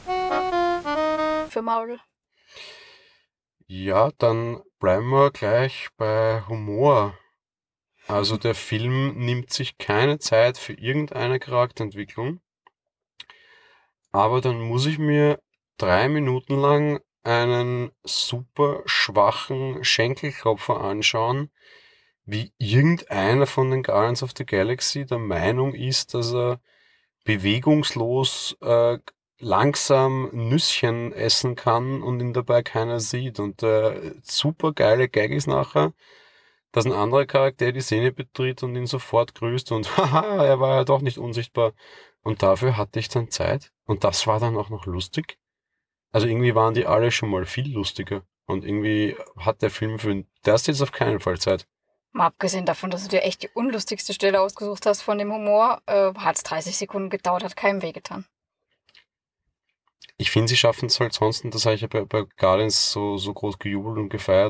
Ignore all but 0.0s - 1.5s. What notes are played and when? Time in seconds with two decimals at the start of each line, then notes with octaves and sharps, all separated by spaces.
0.09 F#4
0.31 C#4 D#4 F#4
0.52 F4
0.86 D4
0.95 D#4
1.18 D#4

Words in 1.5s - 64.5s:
für Marvel. Ja, dann bleiben wir gleich bei Humor. Also der Film nimmt sich keine Zeit für irgendeine Charakterentwicklung aber dann muss ich mir drei Minuten lang einen super schwachen Schenkelklopfer anschauen, wie irgendeiner von den Guardians of the Galaxy der Meinung ist, dass er bewegungslos äh, langsam Nüsschen essen kann und ihn dabei keiner sieht. Und der äh, super geile Gag ist nachher, dass ein anderer Charakter die Szene betritt und ihn sofort grüßt und haha, er war ja doch nicht unsichtbar. Und dafür hatte ich dann Zeit. Und das war dann auch noch lustig. Also irgendwie waren die alle schon mal viel lustiger. Und irgendwie hat der Film für das jetzt auf keinen Fall Zeit. Mal abgesehen davon, dass du dir echt die unlustigste Stelle ausgesucht hast von dem Humor, äh, hat es 30 Sekunden gedauert, hat keinem wehgetan. Ich finde, sie schaffen es halt sonst, und das habe ich ja bei, bei Guardians so, so groß gejubelt und gefeiert